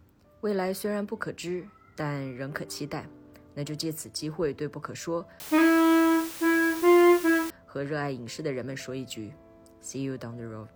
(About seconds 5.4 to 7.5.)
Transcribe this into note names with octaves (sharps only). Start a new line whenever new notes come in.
D#4
E4
E4
F4
E4